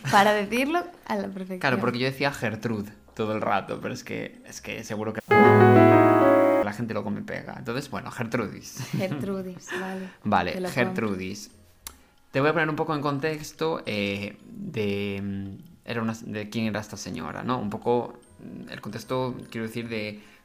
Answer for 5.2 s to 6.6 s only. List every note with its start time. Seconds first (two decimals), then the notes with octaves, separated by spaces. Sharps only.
5.31 A2 G#3 B3 G#4
5.45 F#4
5.60 F#4
5.76 E4
5.91 D#4
6.21 C#4